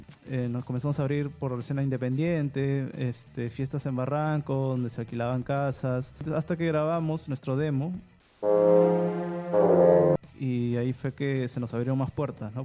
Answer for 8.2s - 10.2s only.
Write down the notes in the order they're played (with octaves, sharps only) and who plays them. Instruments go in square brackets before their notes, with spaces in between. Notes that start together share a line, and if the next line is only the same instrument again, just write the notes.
[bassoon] G#2 [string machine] F3
[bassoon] G#2
G2
F#2
[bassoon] F2 [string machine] D#3